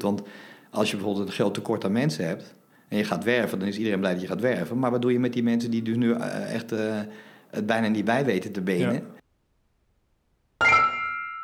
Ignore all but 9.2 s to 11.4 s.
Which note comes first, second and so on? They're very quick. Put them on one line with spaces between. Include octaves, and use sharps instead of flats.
F6 C7 D7 E6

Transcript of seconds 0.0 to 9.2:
Want als je bijvoorbeeld een groot tekort aan mensen hebt... en je gaat werven, dan is iedereen blij dat je gaat werven. Maar wat doe je met die mensen die dus nu uh, echt uh, het bijna niet bij weten te benen...